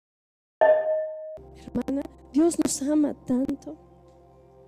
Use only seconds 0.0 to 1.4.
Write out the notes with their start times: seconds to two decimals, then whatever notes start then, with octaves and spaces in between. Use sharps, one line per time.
0.61 D#5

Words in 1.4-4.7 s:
hermana. Dios nos ama tanto.